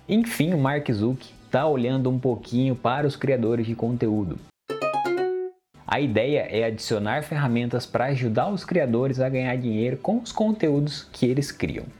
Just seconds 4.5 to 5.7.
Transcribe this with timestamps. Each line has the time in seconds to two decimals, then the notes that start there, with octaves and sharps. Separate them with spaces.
4.70 A4
4.82 D#5
4.93 G#5
5.05 F4
5.17 F#4